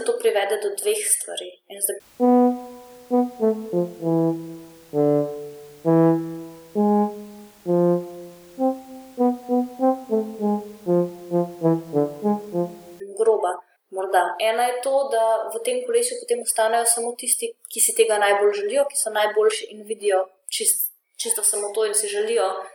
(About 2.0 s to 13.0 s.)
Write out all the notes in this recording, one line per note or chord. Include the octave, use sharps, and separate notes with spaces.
B3
B3
A3
F3
E3
D3
E3
G#3
F3
C4
B3
B3
C4
A3
G#3
F3
F3
E3
D3
G#3
F3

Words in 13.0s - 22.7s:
bom groba. Morda. Ena je to, da v tem kolesju potem ostanejo samo tisti, ki si tega najbolj želijo, ki so najboljši in vidijo čist, čisto samo to in si želijo